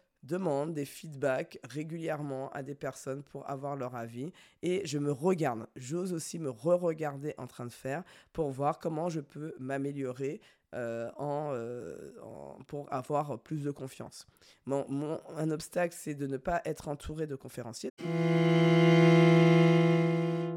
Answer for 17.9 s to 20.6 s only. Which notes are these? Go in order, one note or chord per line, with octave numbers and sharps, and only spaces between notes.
E3 F4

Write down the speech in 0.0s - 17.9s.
demande des feedbacks régulièrement à des personnes pour avoir leur avis et je me regarde. J'ose aussi me re-regarder en train de faire pour voir comment je peux m'améliorer euh, euh, en, pour avoir plus de confiance. Mon, un obstacle, c'est de ne pas être entouré de conférenciers.